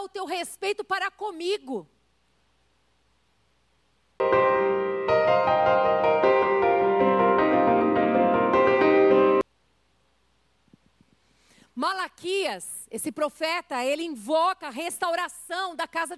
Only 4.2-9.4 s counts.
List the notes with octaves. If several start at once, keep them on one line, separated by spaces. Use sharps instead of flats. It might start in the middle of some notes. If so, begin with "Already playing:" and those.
Already playing: G4 A#4 C5 D#5
G4 C5
A#4 D#5
C5 F5
D#5 G5
C5 F5
A#4 D#5
A#4 D#5
G4 C5
G4 C5
F4 A#4
G3
G3 C4
F4 A#4
D#4 G4
C4 F4
A#3 D#4
A#3 D#4
A#3 D#4
C4 F4
F4 A#4
G4 C5
G4 C5
D#4 G4
G3 C4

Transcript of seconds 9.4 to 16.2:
Malaquias, esse profeta, ele invoca a restauração da casa